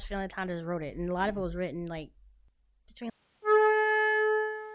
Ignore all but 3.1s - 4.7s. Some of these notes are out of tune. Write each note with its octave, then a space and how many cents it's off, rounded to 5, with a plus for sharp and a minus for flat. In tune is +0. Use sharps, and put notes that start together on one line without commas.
A4 -40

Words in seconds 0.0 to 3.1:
feeling at the time just wrote it, and a lot of it was written like between